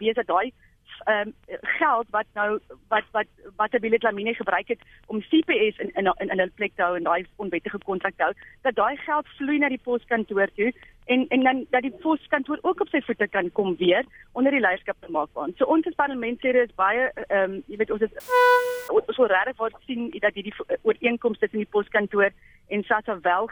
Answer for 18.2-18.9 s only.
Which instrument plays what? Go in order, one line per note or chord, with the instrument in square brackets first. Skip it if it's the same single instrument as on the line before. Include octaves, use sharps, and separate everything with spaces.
[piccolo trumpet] B4